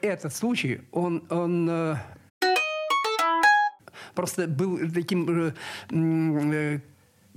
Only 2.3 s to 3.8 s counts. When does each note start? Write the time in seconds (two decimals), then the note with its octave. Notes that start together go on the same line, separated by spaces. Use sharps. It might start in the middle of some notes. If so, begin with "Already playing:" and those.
2.42 F#4
2.56 D#5
2.90 C#6
3.04 A4
3.19 E4
3.43 G#5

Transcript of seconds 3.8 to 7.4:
просто был таким... э,